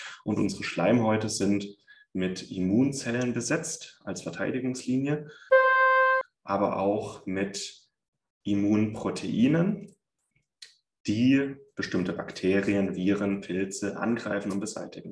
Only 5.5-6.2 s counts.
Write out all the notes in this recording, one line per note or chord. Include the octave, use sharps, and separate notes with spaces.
C5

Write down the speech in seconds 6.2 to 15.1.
aber auch mit Immunproteinen, die bestimmte Bakterien, Viren, Pilze angreifen und beseitigen.